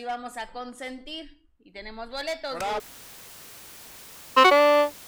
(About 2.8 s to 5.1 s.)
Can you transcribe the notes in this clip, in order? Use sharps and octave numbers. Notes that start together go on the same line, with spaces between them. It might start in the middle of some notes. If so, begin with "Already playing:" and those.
C4
F#4
D4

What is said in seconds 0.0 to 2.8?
íbamos a consentir y tenemos boletos. ¡Bravo!